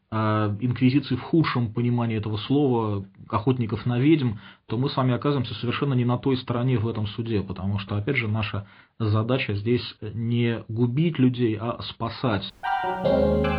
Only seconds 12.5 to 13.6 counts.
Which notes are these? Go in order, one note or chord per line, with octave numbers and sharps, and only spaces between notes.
F#5 G5 A#5 B5 D6 F6
F#3
D#2 G#3 C4 C#4 C6
G5 G#5 C6 D6 E6 F#6